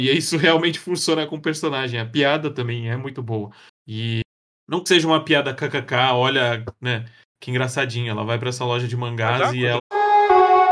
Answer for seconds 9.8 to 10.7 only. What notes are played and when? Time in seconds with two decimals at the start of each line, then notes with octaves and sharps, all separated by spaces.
9.94 G#4
10.30 F#4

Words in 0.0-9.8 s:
E isso realmente funciona com o personagem. A piada também é muito boa. E não que seja uma piada kkk, olha, né? Que engraçadinha. Ela vai pra essa loja de é mangás uma e ela.